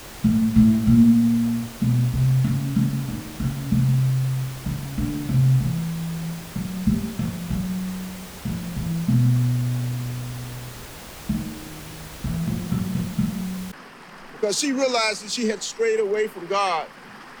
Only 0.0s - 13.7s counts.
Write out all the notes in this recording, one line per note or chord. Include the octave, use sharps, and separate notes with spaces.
A2
A2
A#2
B2
C3
C#3
C#3
D#3
C#3
C3
C#3
D3
C3
E3
F#3
G3
F3
F#3
F3
E3
B2
D#3
E3
F3
F#3
F3
F#3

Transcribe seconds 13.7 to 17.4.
Because she realized that she had strayed away from God.